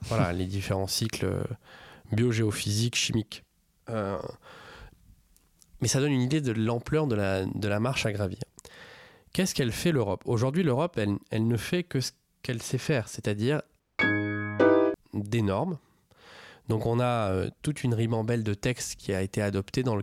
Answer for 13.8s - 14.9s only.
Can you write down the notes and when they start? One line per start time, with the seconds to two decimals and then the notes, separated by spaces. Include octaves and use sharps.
13.99 G#2 G#6 C#7
14.60 D#4 E4 G4 B4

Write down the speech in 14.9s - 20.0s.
des normes. Donc on a euh, toute une ribambelle de textes qui a été adoptée dans le